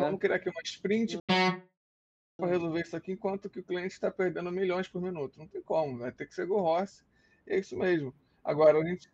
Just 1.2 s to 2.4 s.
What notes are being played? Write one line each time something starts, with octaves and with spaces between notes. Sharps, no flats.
F#3